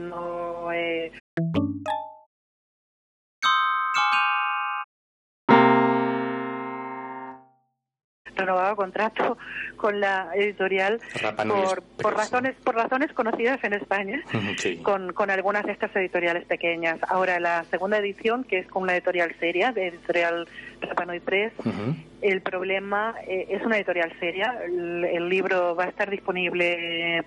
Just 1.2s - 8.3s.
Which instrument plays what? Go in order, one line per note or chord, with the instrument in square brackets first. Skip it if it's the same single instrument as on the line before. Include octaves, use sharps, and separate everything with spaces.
[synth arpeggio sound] E3
G2 A3 C#4 D4
D#5 G#5 A5
[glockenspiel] C6 D#6 E6 G6 C#7
G#5 C6 D6 F6 C#7 E7
C6 D6 G6 D#7 F7
[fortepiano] C3 A#3